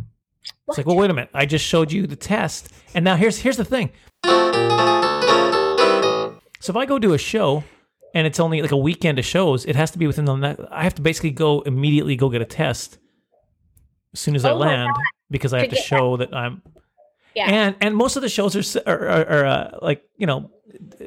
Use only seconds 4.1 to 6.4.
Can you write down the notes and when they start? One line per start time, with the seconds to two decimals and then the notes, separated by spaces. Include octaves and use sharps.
4.24 F4
4.27 F3 A3 C4 F#4
4.53 A#2 G4
4.70 G#4
4.78 F3 A3
4.87 G#4
5.02 D2 A4
5.22 B4
5.27 C#3 F3 A3 C#4 A#4
5.52 D#2 A4
5.78 D#3 G3 C4 E4 B4
6.02 A1 D#5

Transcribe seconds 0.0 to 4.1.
It's like, well, wait a minute. I just showed you the test, and now here's here's the thing.